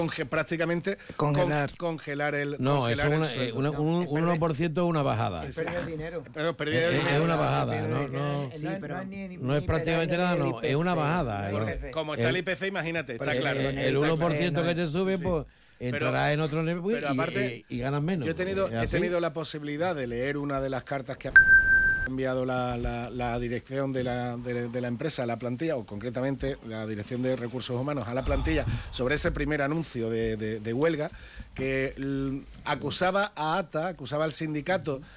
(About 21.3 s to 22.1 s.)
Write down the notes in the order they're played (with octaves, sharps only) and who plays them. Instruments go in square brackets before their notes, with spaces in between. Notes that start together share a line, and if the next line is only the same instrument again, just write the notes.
[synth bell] G6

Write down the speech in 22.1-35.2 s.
enviado la, dirección de la, de, la, empresa a la plantilla, o concretamente la dirección de recursos humanos a la plantilla, sobre ese primer anuncio de, huelga, que acusaba a ATA, acusaba al sindicato